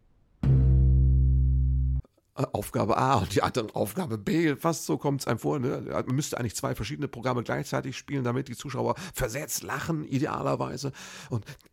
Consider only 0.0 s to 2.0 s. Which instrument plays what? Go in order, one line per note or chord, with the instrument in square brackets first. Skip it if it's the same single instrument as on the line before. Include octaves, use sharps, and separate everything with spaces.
[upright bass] C2